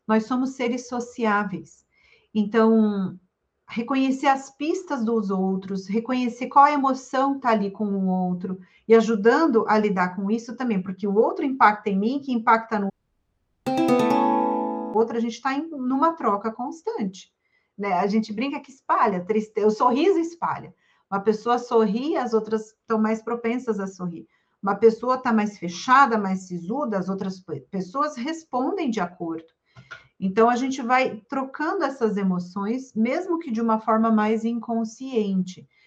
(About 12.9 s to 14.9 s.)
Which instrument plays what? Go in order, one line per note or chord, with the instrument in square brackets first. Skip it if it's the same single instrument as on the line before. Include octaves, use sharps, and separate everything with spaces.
[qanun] C4
E4
B3
A3
C#4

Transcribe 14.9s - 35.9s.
outro, a gente está em numa troca constante. Né? A gente brinca que espalha, tristeza, o sorriso espalha. Uma pessoa sorri, as outras estão mais propensas a sorrir. Uma pessoa está mais fechada, mais sisuda, as outras pessoas respondem de acordo. Então, a gente vai trocando essas emoções, mesmo que de uma forma mais inconsciente.